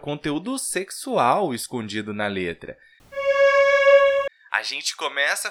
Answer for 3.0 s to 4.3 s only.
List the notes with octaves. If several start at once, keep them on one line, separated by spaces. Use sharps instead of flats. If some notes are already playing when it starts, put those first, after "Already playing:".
C#5